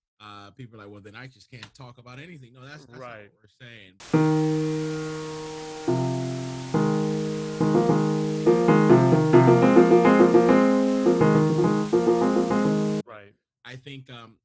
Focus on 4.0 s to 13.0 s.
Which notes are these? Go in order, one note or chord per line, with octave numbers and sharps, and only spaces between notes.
D#3
C3 F3
D#3 G#3
D#3 G#3
F3 A#3
D#3 G#3
F3 A#3
D#3 G#3
C3 F3
D#3
C3 F3
F3 A#3
G#3 C4
F3 A#3
F3 A#3
G#3 C4
F3 A#3
F3 A#3
G#3 C4
F3 A#3
D#3 G#3
D#3
D#3
F3
D#3 G#3
F3 A#3
F3 A#3
G#3 C4
F3 A#3
G#3 C4
D#3 G#3